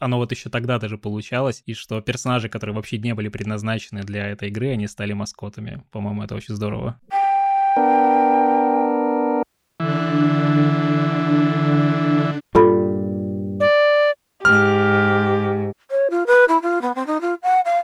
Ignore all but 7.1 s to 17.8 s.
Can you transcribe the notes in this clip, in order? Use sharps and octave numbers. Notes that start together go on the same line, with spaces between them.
G5
B3 D4 A#4
D3 E3 D4
G2 A#2 G3 F4 A4 B5
D5
G#2 G4 F6
C#5
F4
B4
E4
F4
B3
C4
D#4
F4
F#5
F5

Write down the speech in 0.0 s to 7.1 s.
оно вот еще тогда даже получалось, и что персонажи, которые вообще не были предназначены для этой игры, они стали стали маскотами. По-моему, это очень здорово.